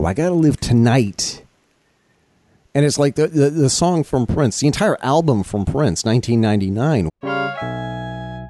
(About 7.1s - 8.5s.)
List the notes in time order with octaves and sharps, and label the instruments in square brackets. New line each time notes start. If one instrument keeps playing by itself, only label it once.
[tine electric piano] C#3 G3 C6 [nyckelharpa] C#5 F5
[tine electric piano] B1 E5 [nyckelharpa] G#5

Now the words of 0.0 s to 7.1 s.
I got to live tonight and it's like the, the, the song from Prince, the entire album from Prince, 1999,